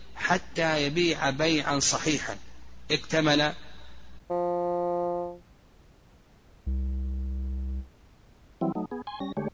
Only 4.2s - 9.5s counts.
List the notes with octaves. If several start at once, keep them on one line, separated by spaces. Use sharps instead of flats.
F3
C2
E3 F#3 G3 C4 E4
F#3 A3 D#4
B3 G#4
G#5 C6
G3 C#4 A#6
D3 G#3 A3 G4 C#5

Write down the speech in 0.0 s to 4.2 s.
حتى يبيع بيعا صحيحا. اكتمل